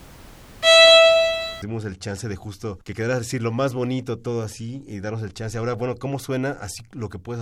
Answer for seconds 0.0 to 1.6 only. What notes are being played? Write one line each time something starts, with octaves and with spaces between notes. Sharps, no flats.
E5